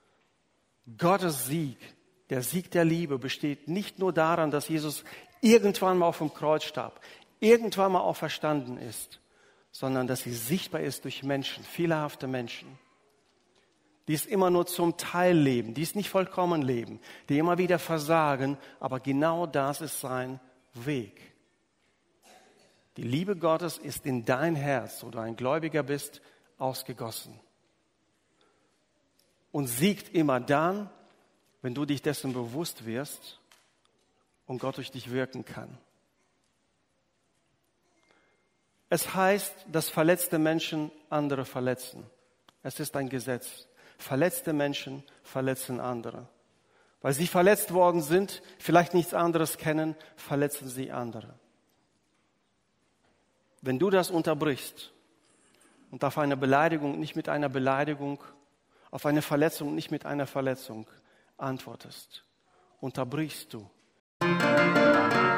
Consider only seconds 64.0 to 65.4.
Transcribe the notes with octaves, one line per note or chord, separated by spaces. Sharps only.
F3
A#3 D4
F3
A#3 D4
A2
F#3 A#3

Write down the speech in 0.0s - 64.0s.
Gottes Sieg, der Sieg der Liebe besteht nicht nur daran, dass Jesus irgendwann mal auf dem Kreuz starb, irgendwann mal auferstanden ist, sondern dass sie sichtbar ist durch Menschen, fehlerhafte Menschen, die es immer nur zum Teil leben, die es nicht vollkommen leben, die immer wieder versagen, aber genau das ist sein Weg. Die Liebe Gottes ist in dein Herz, wo du ein Gläubiger bist, ausgegossen und siegt immer dann, wenn du dich dessen bewusst wirst und Gott durch dich wirken kann. Es heißt, dass verletzte Menschen andere verletzen. Es ist ein Gesetz. Verletzte Menschen verletzen andere. Weil sie verletzt worden sind, vielleicht nichts anderes kennen, verletzen sie andere. Wenn du das unterbrichst und auf eine Beleidigung nicht mit einer Beleidigung auf eine Verletzung nicht mit einer Verletzung antwortest, unterbrichst du